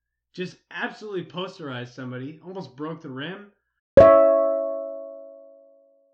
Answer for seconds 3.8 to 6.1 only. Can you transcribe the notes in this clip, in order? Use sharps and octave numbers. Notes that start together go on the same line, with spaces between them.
C#5 E5